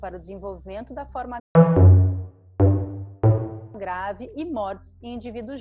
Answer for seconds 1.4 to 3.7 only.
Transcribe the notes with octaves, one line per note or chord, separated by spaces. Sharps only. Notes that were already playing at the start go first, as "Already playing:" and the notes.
E3
F#2
G2
A2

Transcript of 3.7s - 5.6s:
grave e mortes em indivíduos